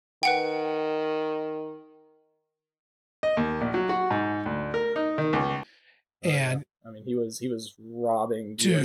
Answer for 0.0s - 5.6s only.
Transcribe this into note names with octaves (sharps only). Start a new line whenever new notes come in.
D#3 B4 F#5 G5
D#5
D#2
A#1
F#3
F#4
G#2
D2
A#4
D#4
D#3
C#2